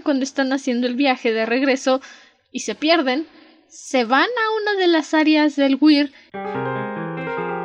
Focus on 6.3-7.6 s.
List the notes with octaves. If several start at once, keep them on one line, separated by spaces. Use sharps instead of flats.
G3 G4
G#4
C3 A#4
C5
G#3
E3
C4 C5
A#4
F3 G#4
G4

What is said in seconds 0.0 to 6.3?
cuando están haciendo el viaje de regreso y se pierden. Se van a una de las áreas del Weir